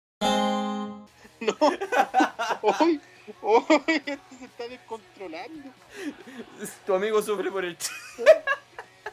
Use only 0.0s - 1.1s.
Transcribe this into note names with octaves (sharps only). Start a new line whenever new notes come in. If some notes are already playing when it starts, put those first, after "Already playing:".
G#3 C4